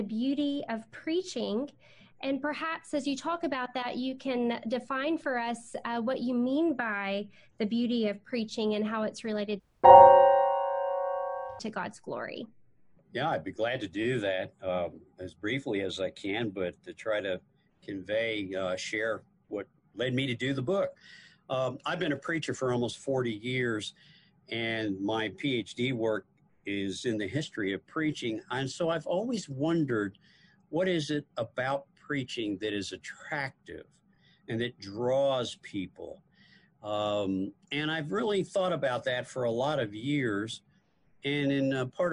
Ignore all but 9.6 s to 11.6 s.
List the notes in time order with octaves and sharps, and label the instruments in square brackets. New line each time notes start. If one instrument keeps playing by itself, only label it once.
[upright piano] C5 C#5 F#5 G5 A#5